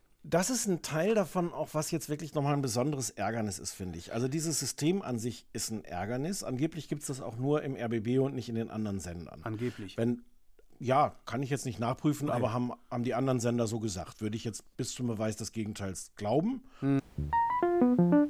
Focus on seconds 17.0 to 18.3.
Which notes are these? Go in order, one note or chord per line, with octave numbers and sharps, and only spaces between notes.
D2
A#5
B5
F4
B3
F3
D4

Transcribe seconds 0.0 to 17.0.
das ist ein Teil davon, auch was jetzt wirklich nochmal ein besonderes Ärgernis ist, finde ich. Also dieses System an sich ist ein Ärgernis. Angeblich gibt es das auch nur im RBB und nicht in den anderen Sendern. Angeblich. Wenn, ja, kann ich jetzt nicht nachprüfen, Nein. aber haben, haben die anderen Sender so gesagt. Würde ich jetzt bis zum Beweis des Gegenteils glauben, mhm.